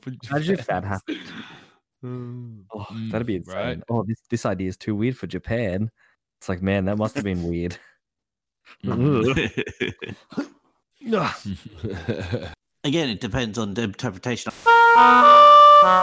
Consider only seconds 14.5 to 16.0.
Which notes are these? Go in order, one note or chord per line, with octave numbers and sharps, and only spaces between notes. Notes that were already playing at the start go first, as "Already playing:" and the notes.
A#4
B3
D5
F#3